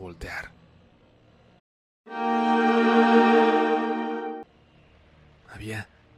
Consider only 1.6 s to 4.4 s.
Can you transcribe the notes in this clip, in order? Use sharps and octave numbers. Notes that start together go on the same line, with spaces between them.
A#3 D#4 F#4 A4 A#4 G5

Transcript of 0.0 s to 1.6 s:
voltear.